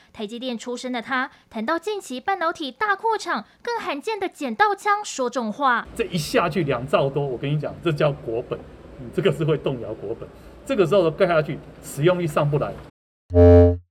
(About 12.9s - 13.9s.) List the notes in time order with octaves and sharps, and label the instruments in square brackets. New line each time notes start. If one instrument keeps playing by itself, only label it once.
[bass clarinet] F2